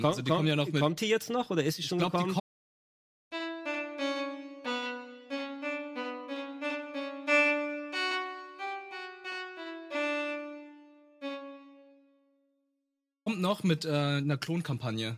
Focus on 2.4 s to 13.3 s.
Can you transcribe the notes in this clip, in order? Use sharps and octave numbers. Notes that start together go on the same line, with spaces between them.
E4
D4
C#4
B3
C#4
D4
B3
C#4
D4
C#4
D4
F#4
G4
F#4
F#4
E4
D4
C#4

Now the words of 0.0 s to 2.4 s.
Kommt, also die kommen ja noch mit. kommt die jetzt noch oder ist sie ich schon glaube, die gekommen?